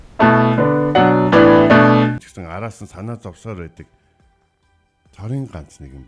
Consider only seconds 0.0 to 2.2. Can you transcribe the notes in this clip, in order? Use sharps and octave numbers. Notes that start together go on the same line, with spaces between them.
B2 A3 E4 A5
D3 B3 D4
B2 F#3 D4 F#5
A2 E3 B3 D4 D5
B2 A3 D4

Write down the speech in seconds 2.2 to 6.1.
ч гэсэн араас нь санаа зовсоор байдаг. Цорын ганц нэг юм